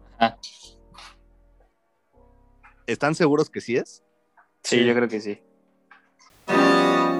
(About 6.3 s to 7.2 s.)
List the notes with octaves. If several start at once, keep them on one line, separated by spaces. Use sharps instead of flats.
F3 G3 B3 C#4 F#4 D#5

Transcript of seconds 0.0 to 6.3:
Ah, ¿Están seguros que sí es? Sí, yo creo que sí.